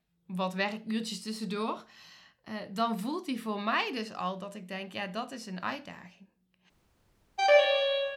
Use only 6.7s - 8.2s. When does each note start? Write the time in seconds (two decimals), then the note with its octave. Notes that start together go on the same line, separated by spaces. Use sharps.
7.38 G5
7.49 D5
7.59 C#5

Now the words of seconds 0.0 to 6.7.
wat werkuurtjes tussendoor, uh, dan voelt hij voor mij dus al dat ik denk, ja, dat is een uitdaging.